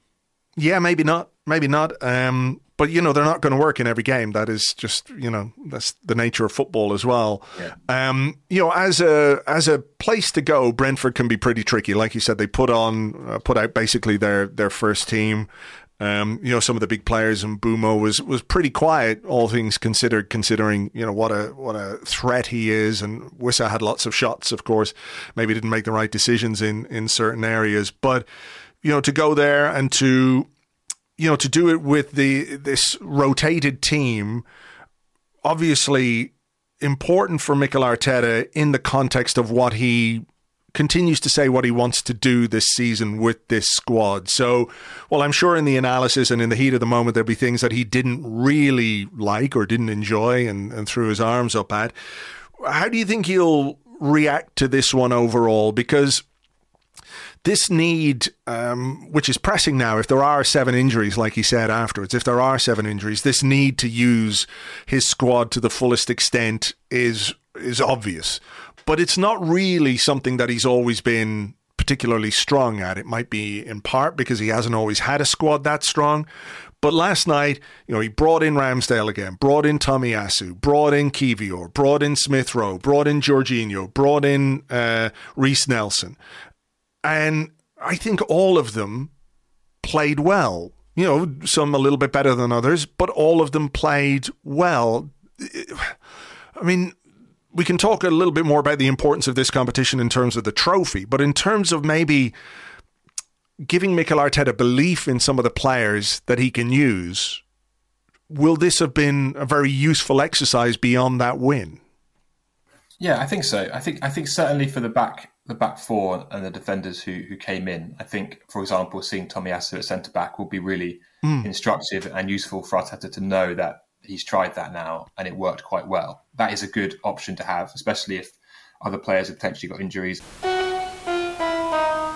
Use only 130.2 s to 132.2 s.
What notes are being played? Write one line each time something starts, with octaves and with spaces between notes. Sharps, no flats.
F#4
F4
E4
D#4